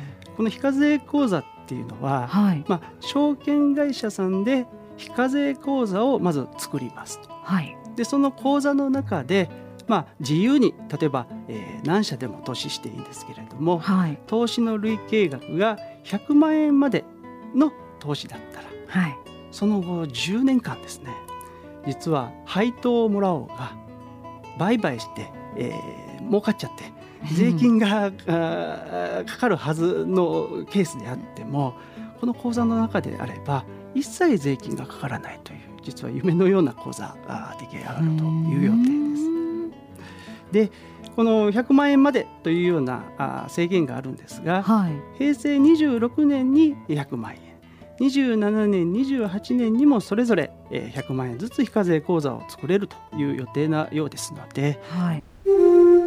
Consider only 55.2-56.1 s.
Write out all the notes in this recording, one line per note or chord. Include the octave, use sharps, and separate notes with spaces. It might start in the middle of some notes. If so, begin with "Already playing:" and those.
G4
F4